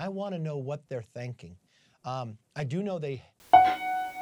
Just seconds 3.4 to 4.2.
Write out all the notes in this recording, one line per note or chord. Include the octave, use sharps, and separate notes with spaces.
F#5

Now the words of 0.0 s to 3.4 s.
I want to know what they're thinking. Um, I do know they,